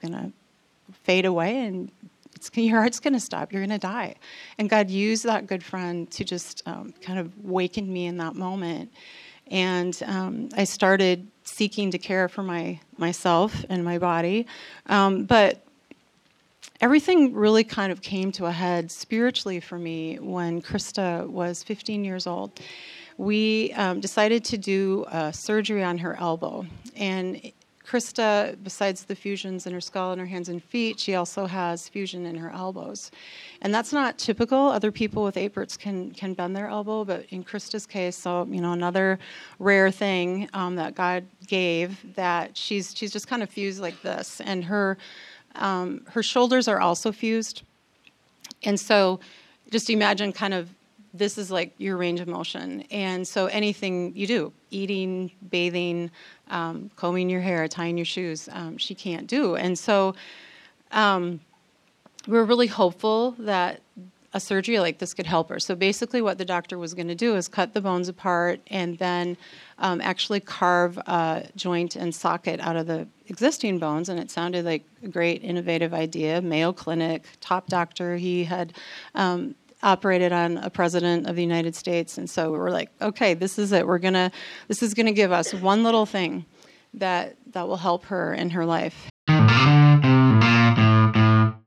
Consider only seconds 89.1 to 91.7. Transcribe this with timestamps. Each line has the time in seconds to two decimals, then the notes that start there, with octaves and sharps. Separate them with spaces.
89.29 D#3
89.39 A2
89.48 A#2
89.57 C3
89.66 D3
90.04 C3
90.30 A2
90.41 A#2
90.78 A2
91.15 A2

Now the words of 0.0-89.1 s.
going to fade away and your heart's going to stop. You're going to die. And God used that good friend to just um, kind of waken me in that moment. And um, I started seeking to care for my myself and my body. Um, but everything really kind of came to a head spiritually for me when Krista was 15 years old. We um, decided to do surgery on her elbow. And Krista, besides the fusions in her skull and her hands and feet, she also has fusion in her elbows. And that's not typical. Other people with Aperts can, can bend their elbow, but in Krista's case, so, you know, another rare thing um, that God gave that she's, she's just kind of fused like this. And her um, her shoulders are also fused. And so just imagine kind of this is like your range of motion. And so anything you do, eating, bathing, um, combing your hair, tying your shoes, um, she can't do. And so um, we're really hopeful that a surgery like this could help her. So basically, what the doctor was going to do is cut the bones apart and then um, actually carve a joint and socket out of the existing bones. And it sounded like a great innovative idea. Mayo Clinic, top doctor, he had. Um, operated on a president of the United States, and so we were like, okay, this is it. We're gonna, this is gonna give us one little thing that that will help her in her life.